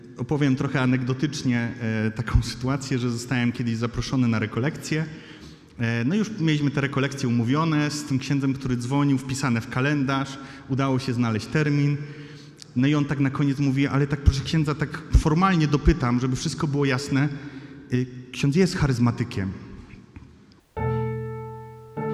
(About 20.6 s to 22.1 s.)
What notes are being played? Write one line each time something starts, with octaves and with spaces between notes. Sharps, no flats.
E2 B2 A3 A4
D3 A3 A4